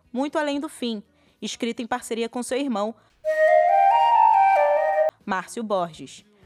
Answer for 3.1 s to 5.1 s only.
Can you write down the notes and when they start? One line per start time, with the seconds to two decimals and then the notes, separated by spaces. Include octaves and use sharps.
3.26 D#5
3.48 F5
3.69 G5
3.91 A#5
4.13 A5
4.34 G5
4.56 D5
4.77 D#5
4.93 D#5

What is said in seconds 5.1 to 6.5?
Márcio Borges.